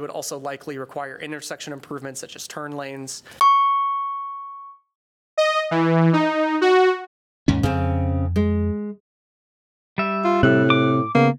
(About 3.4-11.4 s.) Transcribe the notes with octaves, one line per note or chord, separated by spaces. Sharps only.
C#6
D#5
E3
D#4
F#4
D#2 G#2 C#4
F2 C#3 C4
G#3
G3 E5
F4
A2 C3 F#6
D6
C#3 A#3 B3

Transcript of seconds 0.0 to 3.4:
would also likely require intersection improvements such as turn lanes